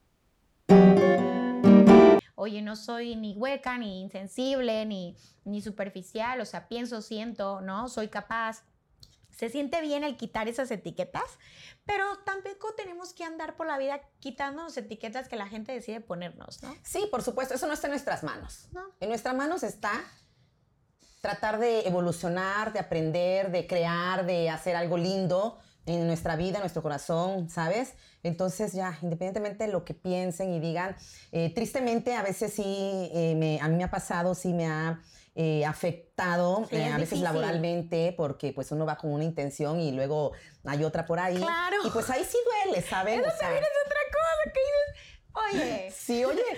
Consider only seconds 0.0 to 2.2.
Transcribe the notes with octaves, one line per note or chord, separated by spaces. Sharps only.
E2 F#3 G4 D#5
F4 C#5
B3
G3 A#3 D#4
A3 A#3 D#4 E4 F#4 G4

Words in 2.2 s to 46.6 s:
oye, no soy ni hueca, ni insensible, ni, ni superficial, o sea, pienso, siento, ¿no? Soy capaz se siente bien el quitar esas etiquetas, pero tampoco tenemos que andar por la vida quitándonos etiquetas que la gente decide ponernos, ¿no? Sí, por supuesto, eso no está en nuestras manos. No. En nuestras manos está tratar de evolucionar, de aprender, de crear, de hacer algo lindo en nuestra vida, en nuestro corazón, ¿sabes? Entonces ya, independientemente de lo que piensen y digan, eh, tristemente a veces sí, eh, me- a mí me ha pasado, sí me ha eh, afectado, Sí, eh, a veces difícil. laboralmente, porque pues uno va con una intención y luego hay otra por ahí. Claro. Y pues ahí sí duele, ¿saben? Eso O sea, también es otra cosa que dices, oye, Sí, oye,